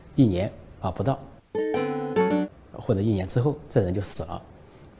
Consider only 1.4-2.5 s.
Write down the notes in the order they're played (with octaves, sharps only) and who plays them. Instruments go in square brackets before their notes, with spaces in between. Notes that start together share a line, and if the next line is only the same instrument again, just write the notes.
[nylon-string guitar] D#4 A4
[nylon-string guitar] D3 B3 C4 [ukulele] G5
[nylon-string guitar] F#3 [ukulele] C#4 A4
[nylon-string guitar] F#3 D4